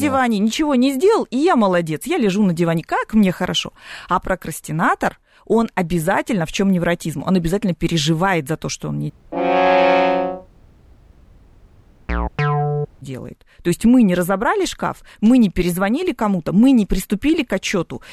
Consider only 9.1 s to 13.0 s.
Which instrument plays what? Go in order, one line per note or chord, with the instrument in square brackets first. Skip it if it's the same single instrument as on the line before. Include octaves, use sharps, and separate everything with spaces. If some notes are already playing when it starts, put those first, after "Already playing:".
[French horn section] F3 F#3 C#4
[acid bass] A#1
D3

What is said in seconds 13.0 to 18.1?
делает. То есть мы не разобрали шкаф, мы не перезвонили кому-то, мы не приступили к отчету,